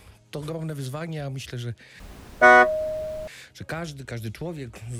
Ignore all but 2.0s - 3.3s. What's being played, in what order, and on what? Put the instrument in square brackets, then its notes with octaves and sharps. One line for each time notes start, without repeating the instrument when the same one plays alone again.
[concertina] B3 F#4 B4 F#5 [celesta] D#5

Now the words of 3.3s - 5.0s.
że każdy, każdy człowiek,